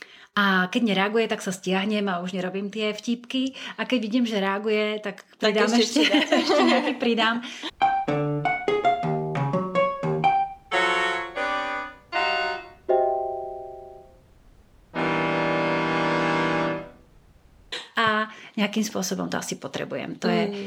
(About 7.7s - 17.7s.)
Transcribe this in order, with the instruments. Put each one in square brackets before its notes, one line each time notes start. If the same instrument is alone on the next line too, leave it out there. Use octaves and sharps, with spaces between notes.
[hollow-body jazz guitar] G5
D3
F#5
G#4
F5
D#2
C#3
F#3
C#5
D#2
G5
[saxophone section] F3 F#3 F#4 A4 C#5 F5
B3 C4 D4 G4 B4 C#5
F#3 G3 D#4 F4 F#4 F5
[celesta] F#4 G4 C5 D#5 E5 G5
[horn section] A#2 E3 G3 B3 D4 D#4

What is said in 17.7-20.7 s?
A nejakým spôsobom to asi potrebujem. To mm. je